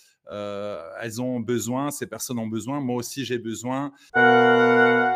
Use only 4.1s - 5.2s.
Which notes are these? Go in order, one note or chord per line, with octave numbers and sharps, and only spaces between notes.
B2 A#4 F5 F#5